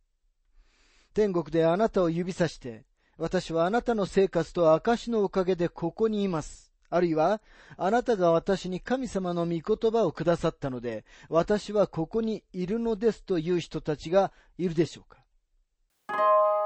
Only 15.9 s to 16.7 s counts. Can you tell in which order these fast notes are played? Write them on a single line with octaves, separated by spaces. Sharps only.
G#4 C6 D#5